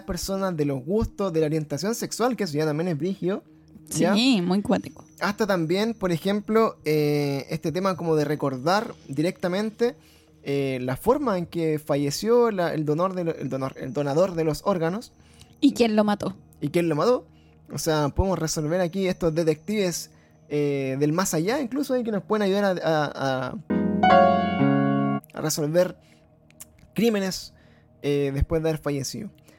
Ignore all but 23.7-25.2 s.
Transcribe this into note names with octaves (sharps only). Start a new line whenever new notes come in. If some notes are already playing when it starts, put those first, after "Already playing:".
Already playing: F#2 F3 G#3 B3 D#4
F#5
C#5 F5
C#3 G#3 C#4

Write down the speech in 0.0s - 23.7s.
personas, de los gustos, de la orientación sexual, que eso ya también es brigio. Sí, muy cuático. Hasta también, por ejemplo, este tema como de recordar directamente la forma en que falleció el, donor el, donor, el donador de los órganos. ¿Y quién lo mató? ¿Y quién lo mató? O sea, podemos resolver aquí estos detectives eh, del más allá, incluso, que nos pueden ayudar a,